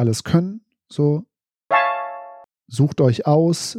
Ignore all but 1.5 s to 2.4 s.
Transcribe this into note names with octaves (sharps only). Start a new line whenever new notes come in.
C#5 E5 F5 G#5 A5 C#6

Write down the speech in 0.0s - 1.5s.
alles können, so